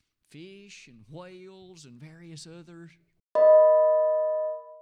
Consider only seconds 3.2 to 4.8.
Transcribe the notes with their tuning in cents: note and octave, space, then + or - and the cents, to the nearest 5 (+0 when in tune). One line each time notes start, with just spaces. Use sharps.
A#4 +10 D#5 +0 B5 +0